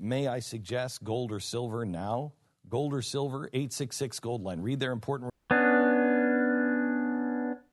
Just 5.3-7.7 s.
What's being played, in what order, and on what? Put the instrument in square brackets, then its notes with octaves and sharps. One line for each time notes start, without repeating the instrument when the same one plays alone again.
[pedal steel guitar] B3 C#4 D4